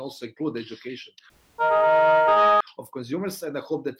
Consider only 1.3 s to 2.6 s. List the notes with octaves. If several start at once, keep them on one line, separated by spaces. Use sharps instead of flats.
A#4 D#5
G#4
A#4
G#4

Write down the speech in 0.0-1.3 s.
also include education